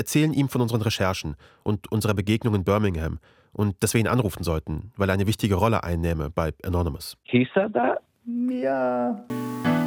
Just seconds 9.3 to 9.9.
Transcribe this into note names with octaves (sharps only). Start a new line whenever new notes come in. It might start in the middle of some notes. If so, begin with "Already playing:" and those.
Already playing: B2 A3 D4
E3 B3 D4